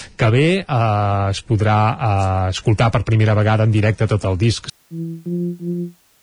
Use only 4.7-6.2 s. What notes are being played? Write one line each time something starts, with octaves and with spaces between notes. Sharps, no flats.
E3
F3
F3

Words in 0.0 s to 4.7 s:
que ve uh, es podrà eh, escoltar per primera vegada en directe tot el disc